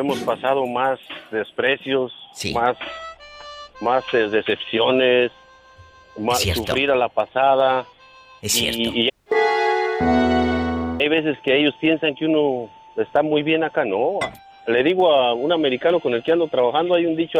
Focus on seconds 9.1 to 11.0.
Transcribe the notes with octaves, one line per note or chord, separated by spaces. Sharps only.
F#4 G#4 A4 F5 G#5 B6
E2 E5 F#5